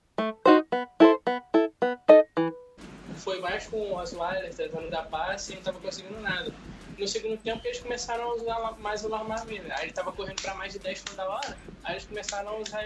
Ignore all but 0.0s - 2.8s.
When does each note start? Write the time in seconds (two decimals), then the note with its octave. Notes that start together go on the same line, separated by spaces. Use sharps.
0.18 A3
0.46 D#4 F#4 C5
0.72 B3
1.00 E4 A4 C5
1.27 B3
1.54 E4 A4
1.82 B3
2.08 D#4 A4 D#5
2.37 E3